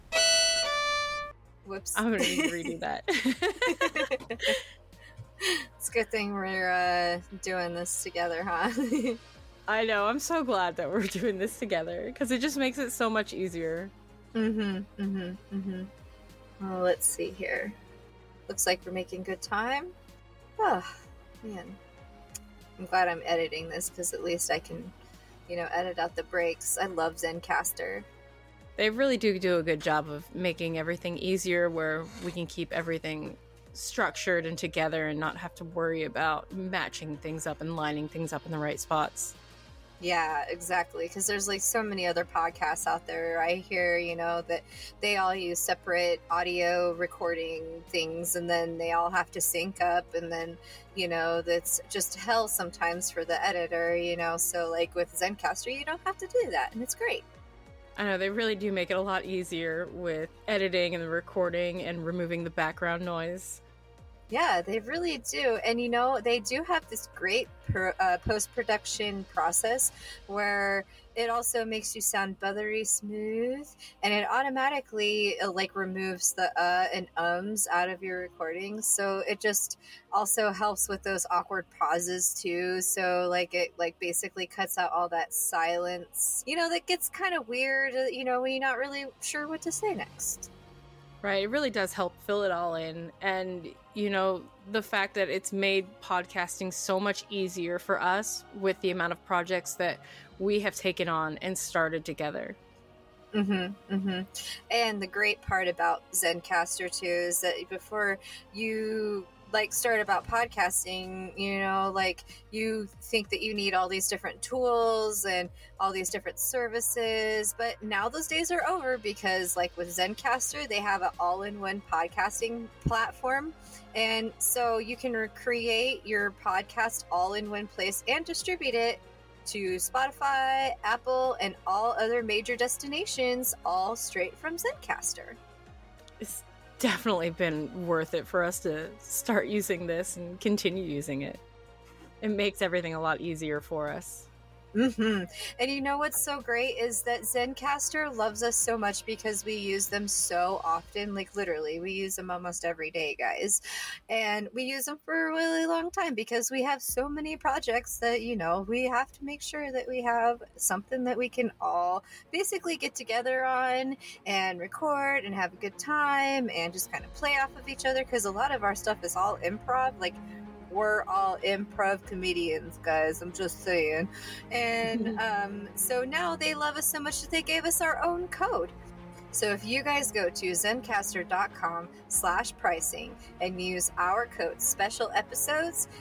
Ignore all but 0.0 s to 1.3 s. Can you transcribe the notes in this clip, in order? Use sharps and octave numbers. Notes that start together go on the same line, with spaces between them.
E5 F#6
D5